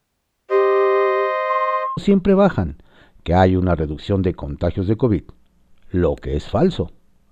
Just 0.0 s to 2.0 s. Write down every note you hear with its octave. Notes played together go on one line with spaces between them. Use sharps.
G4 C5 D#5
C6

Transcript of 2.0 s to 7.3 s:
siempre bajan, que hay una reducción de contagios de COVID, lo que es falso.